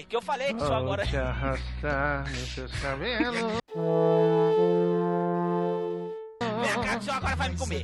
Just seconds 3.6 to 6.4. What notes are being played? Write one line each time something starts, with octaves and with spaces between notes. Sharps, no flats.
E3 A4
F3
A4